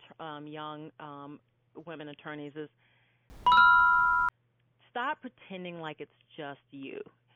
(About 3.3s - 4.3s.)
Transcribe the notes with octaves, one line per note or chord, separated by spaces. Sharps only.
B5
E6
F6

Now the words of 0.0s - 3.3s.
um, young um, women attorneys is